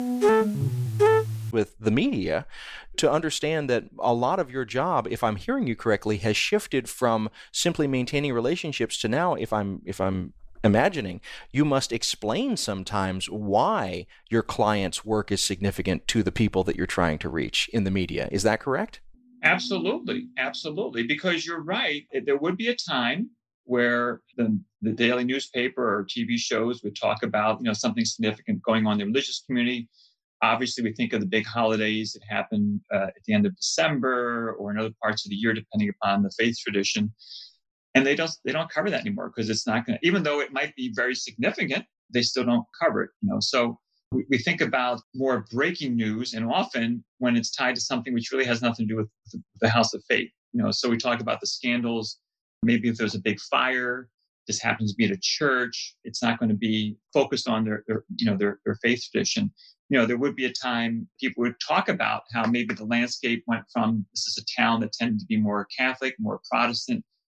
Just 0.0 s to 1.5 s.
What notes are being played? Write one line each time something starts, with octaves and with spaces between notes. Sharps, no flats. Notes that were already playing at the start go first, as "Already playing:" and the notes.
Already playing: B3
G#4
A3 A4
G#3
C#3
A2
B2
A2
G#4
A4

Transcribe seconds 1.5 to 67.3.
with the media to understand that a lot of your job if i'm hearing you correctly has shifted from simply maintaining relationships to now if i'm if i'm imagining, you must explain sometimes why your client's work is significant to the people that you're trying to reach in the media. Is that correct? Absolutely. Absolutely. Because you're right. There would be a time where the, the daily newspaper or TV shows would talk about, you know, something significant going on in the religious community. Obviously, we think of the big holidays that happen uh, at the end of December or in other parts of the year, depending upon the faith tradition. And they don't they don't cover that anymore because it's not going to even though it might be very significant they still don't cover it you know. So we, we, think about more breaking news and often when it's tied to something which really has nothing to do with the, the house of faith you know. So we talk about the scandals maybe if there's a big fire this happens to be at a church it's not going to be focused on their, their you know their, their faith tradition you know there would be a time people would talk about how maybe the landscape went from this is a town that tended to be more catholic more protestant